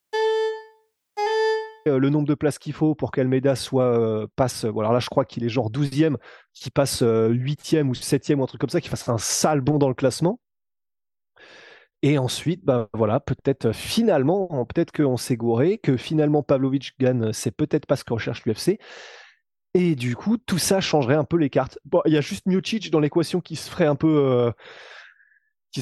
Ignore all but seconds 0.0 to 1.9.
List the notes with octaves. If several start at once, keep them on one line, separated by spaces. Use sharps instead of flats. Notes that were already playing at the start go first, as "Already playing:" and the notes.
A4
G#4
A4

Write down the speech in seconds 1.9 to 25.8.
euh, le nombre de places qu'il faut pour qu'Almeida soit, passe, voilà, là, je crois qu'il est genre 12e, qu'il passe 8e ou 7e ou un truc comme ça, qu'il fasse un sale bond dans le classement. Et ensuite, bah voilà, peut-être euh, finalement, peut-être qu'on s'est gouré, que finalement Pavlovich gagne, c'est peut-être pas ce que recherche l'UFC. Et du coup, tout ça changerait un peu les cartes. Bon, il y a juste Miocic dans l'équation qui se ferait un peu, euh, qui